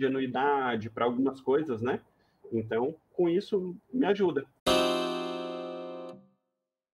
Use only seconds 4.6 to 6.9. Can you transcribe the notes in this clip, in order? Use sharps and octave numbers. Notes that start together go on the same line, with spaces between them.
F3 C4 D#4 E4 F#4 G4